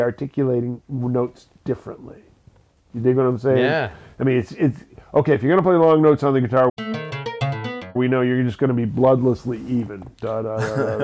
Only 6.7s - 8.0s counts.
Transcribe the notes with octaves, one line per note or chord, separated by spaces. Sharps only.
A3
D#3
C#3
A#4
C#3
A2
B3
F#2